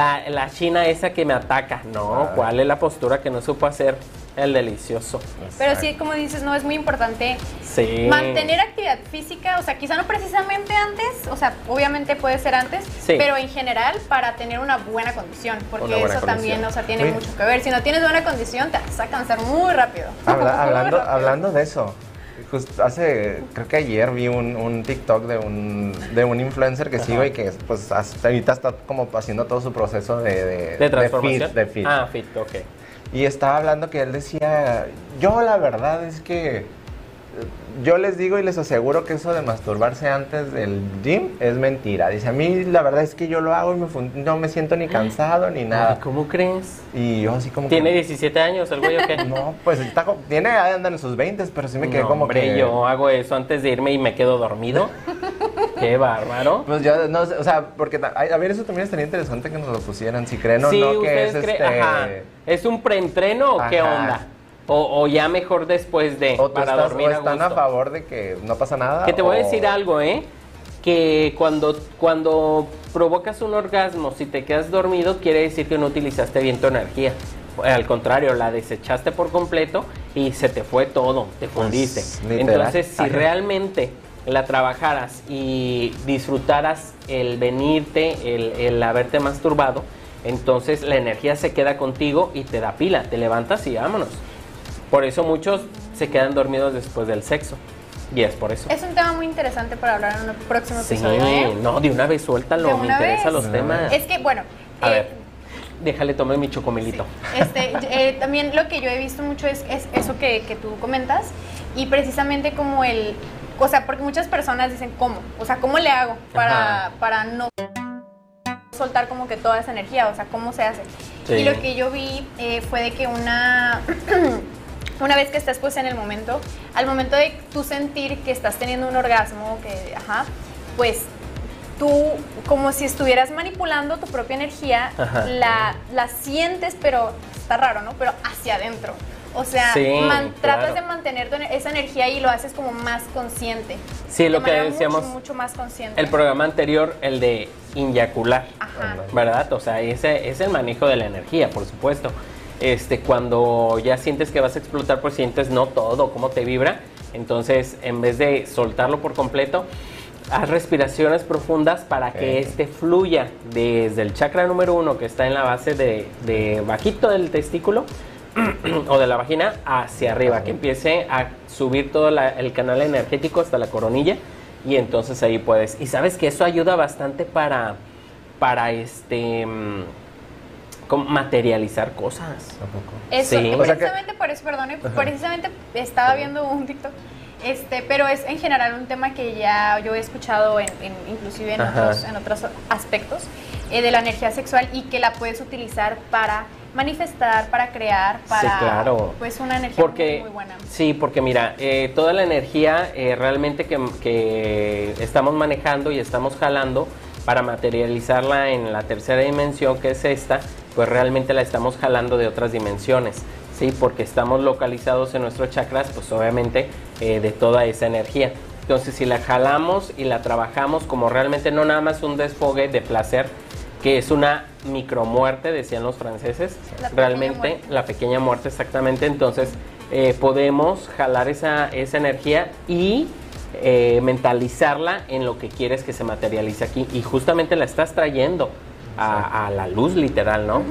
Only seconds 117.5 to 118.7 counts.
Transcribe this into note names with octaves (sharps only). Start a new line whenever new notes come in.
G3
B3
B3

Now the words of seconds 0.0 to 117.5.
La, la china esa que me ataca. No, Ah. ¿cuál es la postura que no supo hacer el delicioso? Pero sí, como dices, no, es muy importante Sí. mantener actividad física, o sea, quizá no precisamente antes, o sea, obviamente puede ser antes, Sí. pero en general para tener una buena condición, porque buena eso también, o sea, tiene Sí. mucho que ver. Si no tienes buena condición, te vas a cansar muy rápido. Habla- Muy hablando, rápido. hablando de eso, justo hace, creo que ayer vi un, un TikTok de un, de un influencer que sigo y que pues hasta ahorita está como haciendo todo su proceso de, de, ¿De transformación? fit, de fit. Ah, fit, ok. Y estaba hablando que él decía, yo la verdad es que yo les digo y les aseguro que eso de masturbarse antes del gym es mentira. Dice, a mí la verdad es que yo lo hago y me no me siento ni cansado ni nada. ¿Cómo crees? Y yo así como ¿Tiene que... 17 años el güey o qué? No, pues está, tiene, anda en sus 20, pero sí me quedé No, como hombre, que... yo hago eso antes de irme y me quedo dormido. Qué bárbaro. Pues yo no sé, o sea, porque a ver, eso también estaría interesante que nos lo pusieran, si creen o sí, no que es creen, este... ajá, ¿es un preentreno o qué onda? O, o ya mejor después de, O para estás, dormir o a están a gusto. favor de que no pasa nada. Que te voy a decir algo, ¿eh? Que cuando, cuando provocas un orgasmo, si te quedas dormido, quiere decir que no utilizaste bien tu energía. Al contrario, la desechaste por completo y se te fue todo, te fundiste. Pues, literal. Entonces, si realmente la trabajaras y disfrutaras el venirte, el, el haberte masturbado, entonces la energía se queda contigo y te da pila, te levantas y vámonos. Por eso muchos se quedan dormidos después del sexo. Y es por eso. Es un tema muy interesante para hablar en un próximo Sí, episodio. ¿eh? no, de una vez suéltalo, ¿De me interesan los temas. Es que, bueno, A eh, ver, déjale tomar mi chocomilito. Este, eh, también lo que yo he visto mucho es, es eso que, que tú comentas y precisamente como el, o sea, porque muchas personas dicen cómo, o sea, cómo le hago para, para no